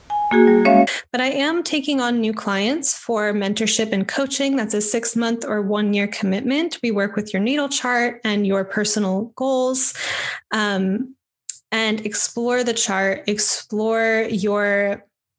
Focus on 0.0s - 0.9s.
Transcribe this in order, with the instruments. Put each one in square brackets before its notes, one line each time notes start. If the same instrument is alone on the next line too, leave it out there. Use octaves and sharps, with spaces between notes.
[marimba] G#5
A#3 F#4 G#4
G3
G#3 C#4 C#5 E5 F5